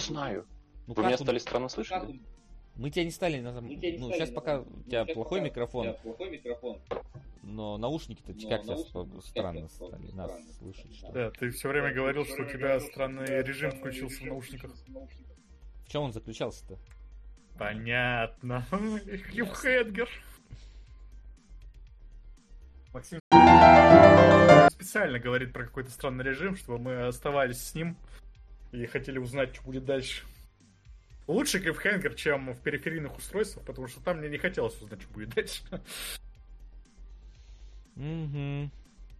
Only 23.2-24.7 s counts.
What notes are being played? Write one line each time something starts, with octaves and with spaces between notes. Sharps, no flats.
E2 E3 G5 A#5
F5 A5
E5 G5
D5 F5
G2 E3 E5
D5
C5
D5
D3 D5 F5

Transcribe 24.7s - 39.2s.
специально говорит про какой-то странный режим, чтобы мы оставались с ним и хотели узнать, что будет дальше. Лучше клиффхенгер, чем в периферийных устройствах, потому что там мне не хотелось узнать, что будет дальше. Угу.